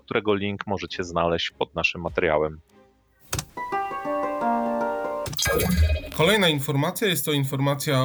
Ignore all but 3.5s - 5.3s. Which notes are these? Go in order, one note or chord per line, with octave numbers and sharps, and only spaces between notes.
B5
G4
C#5
D4
C5
A#3
A5
A#4
C5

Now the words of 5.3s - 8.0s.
Kolejna informacja jest to informacja